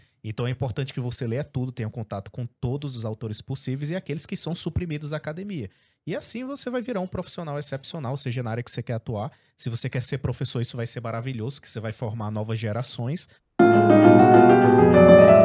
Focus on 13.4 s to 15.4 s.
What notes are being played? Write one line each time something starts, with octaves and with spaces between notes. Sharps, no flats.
A2 F4
G#3
G3 D#4
B2 F4
G#3 F#4
B2 F4
G#3 G4
B2
F2 G#4
F#3 D5
A2 D5
D#5
G#3 E5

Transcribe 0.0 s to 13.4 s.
Então é importante que você leia tudo, tenha contato com todos os autores possíveis e aqueles que são suprimidos da academia. E assim você vai virar um profissional excepcional, seja na área que você quer atuar. Se você quer ser professor, isso vai ser maravilhoso, que você vai formar novas gerações,